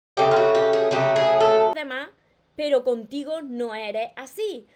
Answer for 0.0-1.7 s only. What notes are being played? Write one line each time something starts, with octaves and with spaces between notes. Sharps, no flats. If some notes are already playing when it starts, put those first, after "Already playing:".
C#3 F#3 A3 G4
F4
F#4
G4
G#4
C#3 F#3 A3 G4
G#4
A4